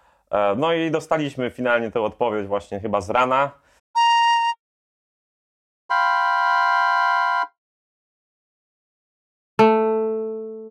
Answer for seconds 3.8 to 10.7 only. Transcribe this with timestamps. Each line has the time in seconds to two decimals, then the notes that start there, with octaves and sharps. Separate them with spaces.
3.95 A#5
5.90 F5 G5 B5 C6
9.59 A3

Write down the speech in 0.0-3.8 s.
E, no i dostaliśmy finalnie tę odpowiedź właśnie chyba z rana,